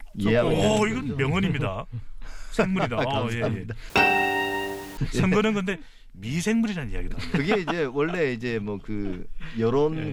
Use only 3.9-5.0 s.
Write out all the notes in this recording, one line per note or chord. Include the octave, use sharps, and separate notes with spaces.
G2 F#5 G5 A#5 E7